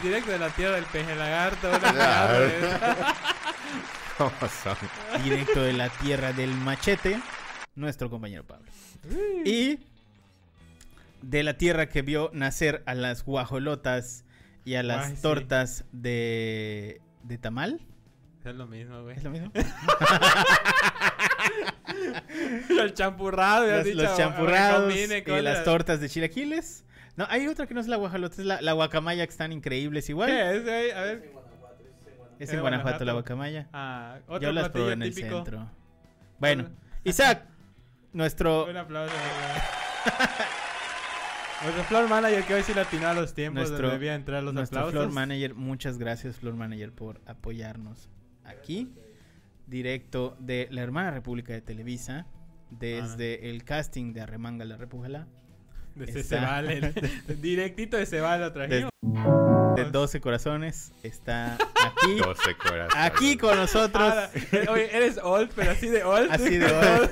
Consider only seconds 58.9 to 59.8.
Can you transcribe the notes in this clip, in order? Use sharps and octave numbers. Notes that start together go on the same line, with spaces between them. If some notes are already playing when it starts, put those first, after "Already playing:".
A2
E3 C#4 E4
A2 D#4 F#4